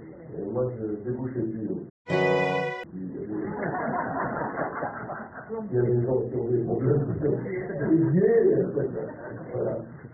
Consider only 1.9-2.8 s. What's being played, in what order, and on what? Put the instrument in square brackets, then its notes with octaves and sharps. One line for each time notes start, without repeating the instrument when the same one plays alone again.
[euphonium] F#2 [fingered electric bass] D3 F3 [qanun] F#4 C#5 D#5 [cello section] B4